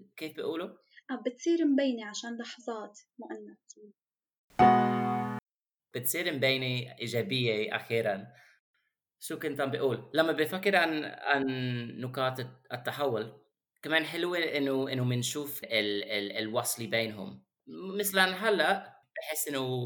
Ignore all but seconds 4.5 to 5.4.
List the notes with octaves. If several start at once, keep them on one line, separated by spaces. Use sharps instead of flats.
B2 G#3 B3 F#4 F#5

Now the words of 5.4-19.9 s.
بتصير مبينة إيجابية أخيرا. شو كنت عم بقول؟ لما بفكر عن عن نقاط التحول كمان حلوة إنه إنه بنشوف ال... ال... الوصل بينهم. مثلا هلأ بحس إنه